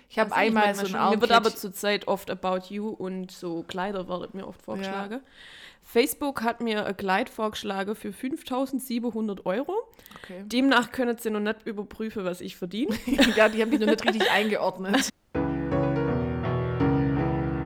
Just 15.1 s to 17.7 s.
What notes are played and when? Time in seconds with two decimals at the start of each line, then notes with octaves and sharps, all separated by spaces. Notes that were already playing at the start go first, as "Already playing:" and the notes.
15.35 C#2 C#3 E3 B4
15.71 C#2 C#3 E3 C#5
15.83 B4
15.96 A#4
16.07 E2 B2
16.43 E2 B2
16.80 C#2 C#3 E3 A#4
17.16 C#2 C#3 E3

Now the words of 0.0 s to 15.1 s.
Ich hab Also einmal so ein schon. Mir wird aber zurzeit oft About You und so Kleider wird mir oft vorgeschlagen. Facebook hat mir ein Kleid vorgeschlagen für 5700 Euro. Okay. Demnach können sie noch nicht überprüfen, was ich verdiene. ja, die haben dich noch nicht richtig eingeordnet.